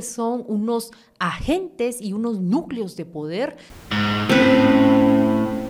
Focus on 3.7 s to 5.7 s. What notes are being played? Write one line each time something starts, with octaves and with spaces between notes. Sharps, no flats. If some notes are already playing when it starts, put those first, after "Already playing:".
G#2
A2 C4 C#4 B4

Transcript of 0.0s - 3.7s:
son unos agentes y unos núcleos de poder